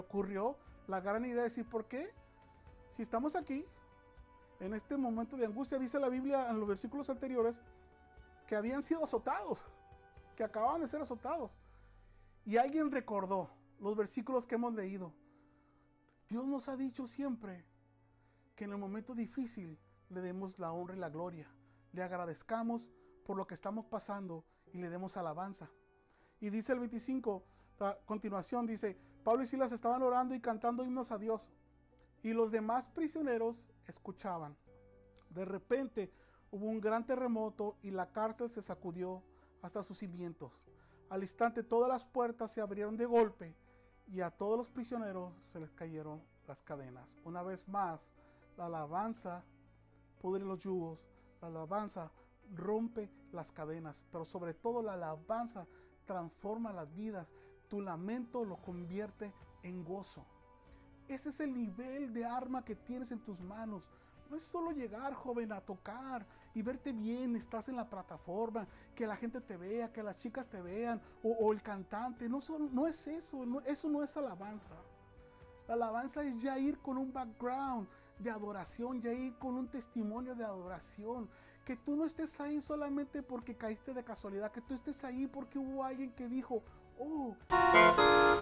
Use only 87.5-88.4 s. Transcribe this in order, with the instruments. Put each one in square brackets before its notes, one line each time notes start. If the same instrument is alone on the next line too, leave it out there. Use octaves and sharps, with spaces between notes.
[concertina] F4 F#4 A#5
[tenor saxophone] F3 [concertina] A3 B4 F5
[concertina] D4 F4 A#4 [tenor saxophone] G#4